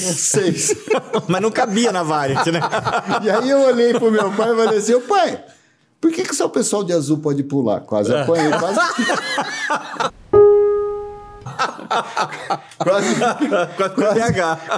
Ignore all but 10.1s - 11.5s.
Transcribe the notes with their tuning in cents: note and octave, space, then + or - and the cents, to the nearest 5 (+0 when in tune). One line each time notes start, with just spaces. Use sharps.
G#4 -15